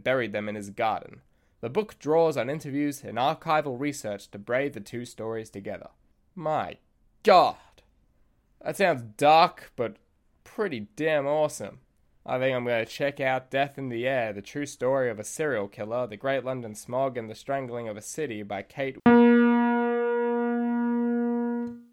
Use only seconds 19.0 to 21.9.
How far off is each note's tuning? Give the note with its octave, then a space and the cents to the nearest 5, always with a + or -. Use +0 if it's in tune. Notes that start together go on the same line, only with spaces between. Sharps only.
A#3 +35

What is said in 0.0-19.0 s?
buried them in his garden. The book draws on interviews and archival research to braid the two stories together. My God! That sounds dark, but pretty damn awesome. I think I'm going to check out Death in the Air, the true story of a serial killer, the Great London Smog, and the Strangling of a City by Kate